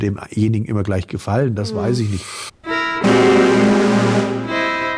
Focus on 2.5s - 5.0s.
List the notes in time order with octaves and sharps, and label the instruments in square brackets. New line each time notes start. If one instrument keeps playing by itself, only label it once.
[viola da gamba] E4 A#4
[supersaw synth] A#2 G3 G#3 [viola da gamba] C4 F#4 G4
[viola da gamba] C4
E4 C5 D#5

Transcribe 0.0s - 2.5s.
demjenigen immer gleich gefallen, das mhm. weiß ich nicht.